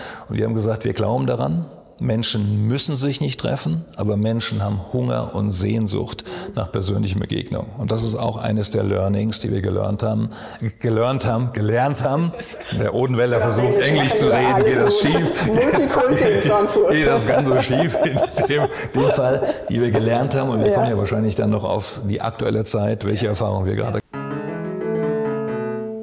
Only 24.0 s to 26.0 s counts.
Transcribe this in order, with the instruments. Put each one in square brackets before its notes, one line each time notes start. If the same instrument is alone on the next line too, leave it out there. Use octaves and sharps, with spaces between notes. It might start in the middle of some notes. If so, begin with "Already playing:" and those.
[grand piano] C#3 [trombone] G#3
[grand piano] D3
E3
F#3
[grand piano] E3 [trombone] A3
[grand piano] E3
D3
C#3
B2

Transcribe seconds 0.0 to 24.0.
Und wir haben gesagt, wir glauben daran, Menschen müssen sich nicht treffen, aber Menschen haben Hunger und Sehnsucht nach persönlichen Begegnungen. Und das ist auch eines der Learnings, die wir gelernt haben, gelernt haben, gelernt haben. Der Odenwälder versucht Englisch zu reden, geht das schief. geht das Ganze schief in dem, dem, Fall, die wir gelernt haben. Und wir kommen ja wahrscheinlich dann noch auf die aktuelle Zeit, welche Erfahrungen wir gerade